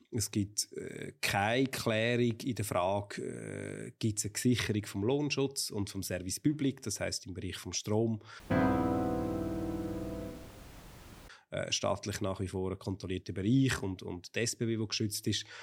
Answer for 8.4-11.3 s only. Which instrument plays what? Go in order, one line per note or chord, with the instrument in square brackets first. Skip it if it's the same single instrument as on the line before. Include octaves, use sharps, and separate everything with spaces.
[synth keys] A#1 G2 D#3 B3 C4 E4